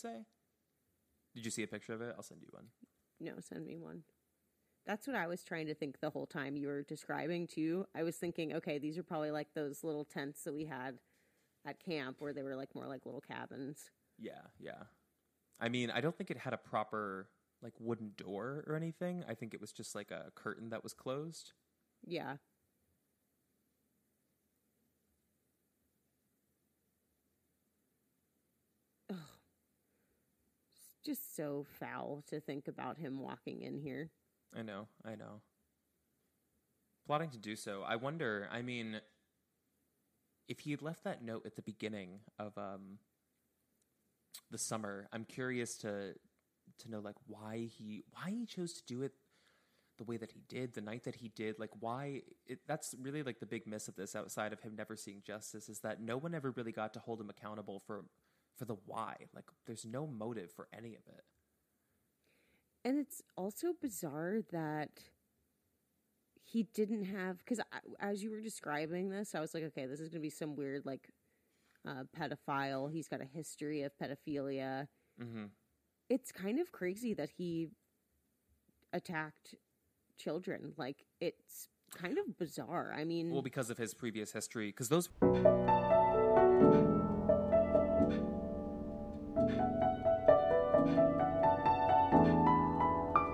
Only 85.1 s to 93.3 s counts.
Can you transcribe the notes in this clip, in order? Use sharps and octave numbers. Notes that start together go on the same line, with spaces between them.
B1 B2 F#3 B4
D5
A5
E5
A4
F#4
E1 E2 D3 A3 D4 A4
D5
E5
D5
D2 D3 F#3 B3
E2 B2 A3 D4 E5
F#5
F#5
E5
D5
B4
F#1 F#2 E3 B3 D4 D5
E5
F#5
A5
A5
F#5
E2 E3 A3 D4 A5
B5
B5
D6